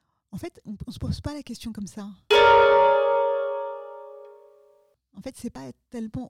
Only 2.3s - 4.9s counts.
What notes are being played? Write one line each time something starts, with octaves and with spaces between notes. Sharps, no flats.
G#4 A#4 C#5 D5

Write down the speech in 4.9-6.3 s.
En fait, c'est pas tellement.